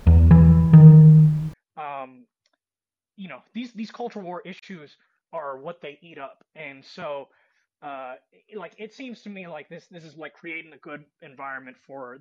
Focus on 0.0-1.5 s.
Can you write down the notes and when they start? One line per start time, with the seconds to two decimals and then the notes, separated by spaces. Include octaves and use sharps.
0.07 E2
0.31 E3
0.73 D#3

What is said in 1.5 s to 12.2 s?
Um, you know these these culture war issues are what they eat up. And so, uh, like it seems to me like this this is like creating a good environment for